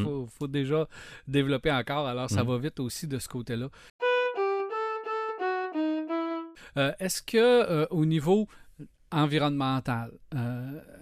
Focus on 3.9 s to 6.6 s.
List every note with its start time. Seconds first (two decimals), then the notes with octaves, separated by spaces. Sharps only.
4.02 B4
4.36 G4
4.71 A4
5.05 A4
5.40 F#4
5.74 D#4
6.09 E4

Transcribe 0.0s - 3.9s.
faut- faut déjà développer encore. Alors, ça Mm. va vite aussi de ce côté-là.